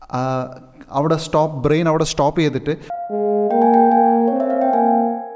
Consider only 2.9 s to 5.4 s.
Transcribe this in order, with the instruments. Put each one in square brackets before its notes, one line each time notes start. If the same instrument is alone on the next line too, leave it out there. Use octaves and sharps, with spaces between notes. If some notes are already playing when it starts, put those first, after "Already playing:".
Already playing: [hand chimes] F5
[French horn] G#3
[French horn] A#3 [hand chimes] G5
[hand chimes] G#5
G5
[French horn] A#3 [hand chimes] G#5
[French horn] C4 [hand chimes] C#5
[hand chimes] E5
F5
G5
[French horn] A#3 [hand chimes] G#5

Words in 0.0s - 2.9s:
അവിടെ സ്റ്റോപ്പ് ബ്രെയിൻ അവിടെ സ്റ്റോപ്പ് ചെയ്തിട്ട്